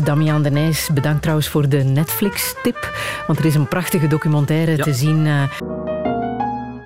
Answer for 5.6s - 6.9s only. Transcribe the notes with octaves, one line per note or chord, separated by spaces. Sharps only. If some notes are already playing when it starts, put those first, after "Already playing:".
Already playing: D#2 D#3 F#3 B3
D#5
D#5
C#2 B2 A#3 F5
F#5
G#5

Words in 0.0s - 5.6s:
Damian de Nijs, bedankt trouwens voor de Netflix-tip. Want er is een prachtige documentaire te zien, uh,